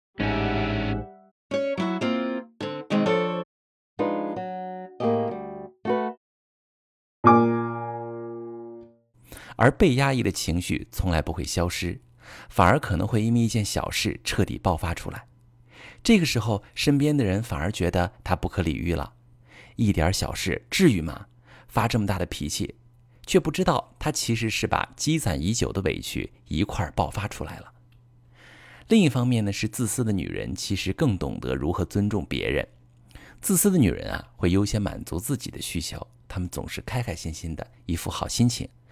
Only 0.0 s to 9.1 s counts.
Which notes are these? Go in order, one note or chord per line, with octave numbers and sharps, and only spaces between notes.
A1 G#2 G3 C#4 D4 E5 F#5
C#4 C#5
F#3 E4 F#4
A#3 C4 F4
D3 C4
B2 D#3 G#3 C4
F3 D4 A4 C5 C#5
F3 G#3 D4 D#4 F4 B4
F#3
A2 A#3 E4 G4 G#4 D#5
D2 G3
A3 F#4 B4
A#2 A#3 G#5 D6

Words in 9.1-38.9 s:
而被压抑的情绪从来不会消失，反而可能会因为一件小事彻底爆发出来。这个时候，身边的人反而觉得他不可理喻了，一点小事至于吗？发这么大的脾气，却不知道他其实是把积攒已久的委屈一块爆发出来了。另一方面呢，是自私的女人其实更懂得如何尊重别人。自私的女人啊，会优先满足自己的需求，她们总是开开心心的，一副好心情，